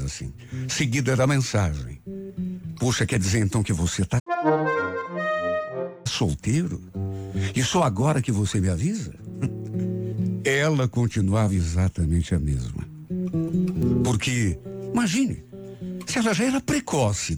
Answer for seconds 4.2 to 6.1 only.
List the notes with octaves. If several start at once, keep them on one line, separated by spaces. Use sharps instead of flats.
F4
D#3 D#4
C5
F#2 A#4
C5
F3
D#5
F2
C3 F3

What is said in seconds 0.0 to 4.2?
assim, seguida da mensagem. Poxa, quer dizer então que você está